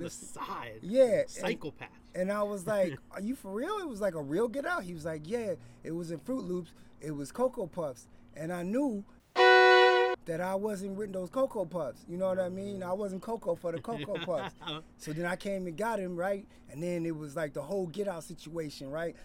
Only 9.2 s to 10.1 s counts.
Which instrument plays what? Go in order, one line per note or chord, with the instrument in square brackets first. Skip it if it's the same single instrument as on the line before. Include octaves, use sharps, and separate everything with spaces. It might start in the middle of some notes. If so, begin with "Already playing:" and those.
[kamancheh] F#4 B4